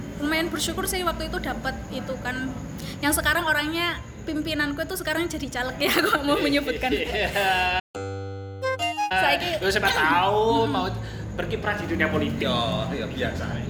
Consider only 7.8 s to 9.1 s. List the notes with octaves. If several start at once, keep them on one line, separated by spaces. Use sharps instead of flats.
G2
C5
D#4 F5 A#5
G#5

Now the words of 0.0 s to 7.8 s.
lumayan bersyukur sih waktu itu dapat itu kan. Yang sekarang orangnya pimpinanku itu sekarang jadi caleg ya, aku mau menyebutkan. Iya.